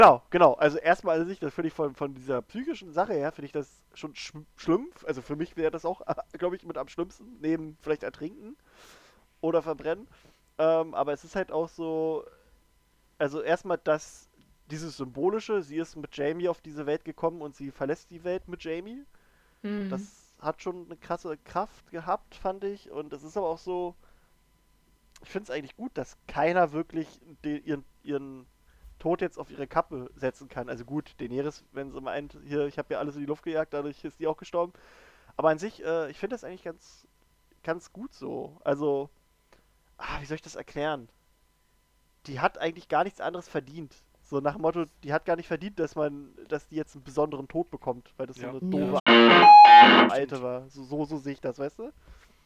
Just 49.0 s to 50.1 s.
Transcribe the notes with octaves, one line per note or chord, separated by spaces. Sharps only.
A#2 A#3
D#2 F3
G#5
A#2 G#5
G#2 B2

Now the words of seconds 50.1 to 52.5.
Alte war. So, so, so sehe ich das, weißt du?